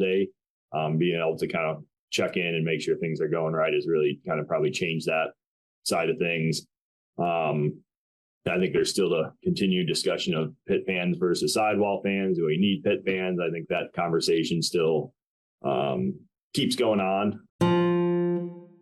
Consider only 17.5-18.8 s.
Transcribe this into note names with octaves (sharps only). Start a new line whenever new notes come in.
F3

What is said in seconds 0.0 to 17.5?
day. Um, being able to kind of check in and make sure things are going right has really kind of probably changed that side of things. Um, I think there's still a continued discussion of pit fans versus sidewall fans. Do we need pit fans? I think that conversation still um, keeps going on.